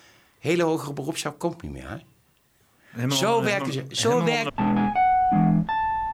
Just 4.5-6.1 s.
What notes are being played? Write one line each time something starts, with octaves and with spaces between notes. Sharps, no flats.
B2 G#3 B3 D4 A5
G#5
F#5
E3 G#3 D4
A5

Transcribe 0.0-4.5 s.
Hele hogere beroepszaak komt niet meer, hè? Helemaal Zo onder- werken ze. Zo werken.